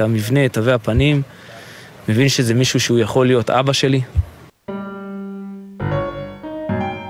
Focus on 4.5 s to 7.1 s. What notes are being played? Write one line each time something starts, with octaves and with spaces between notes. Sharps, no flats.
G3
G1
C#5
D#4
F#2
G5